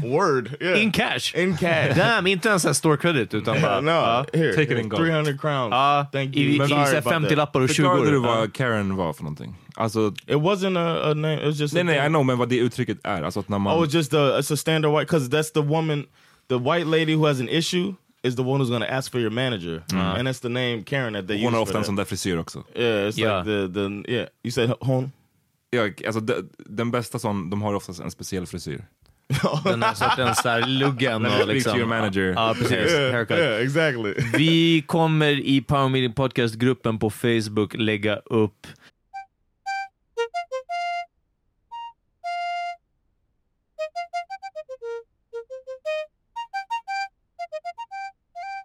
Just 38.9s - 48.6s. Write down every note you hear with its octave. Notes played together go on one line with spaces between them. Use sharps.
G5
G5
A#4
F5
C5
F5
A#5
F5
D#5
F5
F5
G5
G5
D#5
C5
A#4
A#4
C5
C5
D#5
A#5
G5
A#5
G5
F5
D#5
F5
A#5
G5
F5
G5